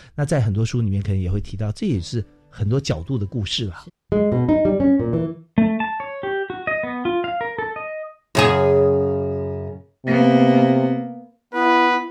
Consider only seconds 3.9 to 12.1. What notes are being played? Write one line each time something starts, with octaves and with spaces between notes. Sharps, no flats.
G#3
B2
D#4
G3
C#4
A#2
E3
A3
A5
C#5
G4
F#4
D#5
B3
F4
F5
A#4
A4
D#5
F#2 C#3 G#4
C3 A#3 B3
B3 E4 B4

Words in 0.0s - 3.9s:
那在很多书里面可能也会提到，这也是。很多角度的故事了，